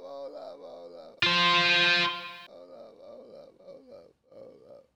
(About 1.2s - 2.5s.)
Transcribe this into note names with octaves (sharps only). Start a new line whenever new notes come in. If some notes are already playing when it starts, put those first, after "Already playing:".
F4 C5